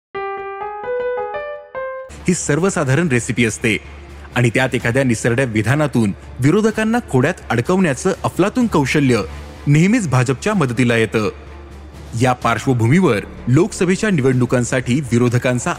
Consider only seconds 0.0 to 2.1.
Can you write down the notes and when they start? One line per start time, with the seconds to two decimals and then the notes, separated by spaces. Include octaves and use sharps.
0.15 G4
0.37 G4
0.61 G#4
0.84 B4
1.00 B4
1.17 G#4
1.34 D5
1.75 C5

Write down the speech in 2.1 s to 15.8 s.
ही सर्वसाधारण रेसिपी असते. आणि त्यात एखाद्या निसरड्या विधानातून विरोधकांना खोड्यात अडकवण्याचं अफलातून कौशल्य नेहमीच भाजपच्या मदतीला येतं. या पार्श्वभूमीवर लोकसभेच्या निवडणुकांसाठी विरोधकांचा